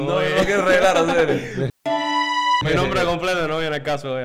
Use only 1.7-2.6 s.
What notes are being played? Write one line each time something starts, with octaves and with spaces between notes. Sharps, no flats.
D4 E5 B5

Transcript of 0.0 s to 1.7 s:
No, oye. no quieres revelar, hacer.